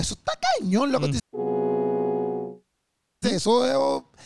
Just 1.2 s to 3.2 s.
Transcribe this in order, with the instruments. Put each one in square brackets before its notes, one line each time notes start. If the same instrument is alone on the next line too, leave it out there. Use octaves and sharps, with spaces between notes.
[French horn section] C3 F#3 B3 F4 F#4 G#4